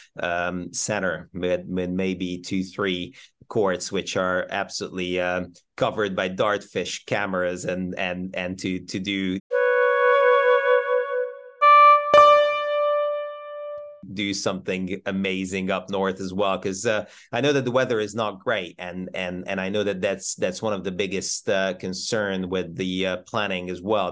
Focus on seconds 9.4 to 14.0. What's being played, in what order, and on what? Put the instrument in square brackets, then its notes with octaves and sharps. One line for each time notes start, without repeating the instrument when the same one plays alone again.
[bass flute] B4 [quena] C#5
[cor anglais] D5
[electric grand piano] D5 D6